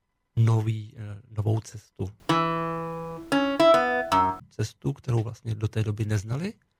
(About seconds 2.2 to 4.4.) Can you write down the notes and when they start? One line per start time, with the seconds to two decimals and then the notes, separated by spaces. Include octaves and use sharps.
2.29 E3
3.32 C#4
3.60 E4
3.74 B3
4.12 F#2